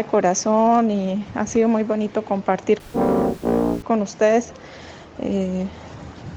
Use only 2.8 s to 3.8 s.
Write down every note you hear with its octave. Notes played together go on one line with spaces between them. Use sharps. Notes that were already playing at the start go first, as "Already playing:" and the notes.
A1 D2 F#3 G3 A#3 C4
A#1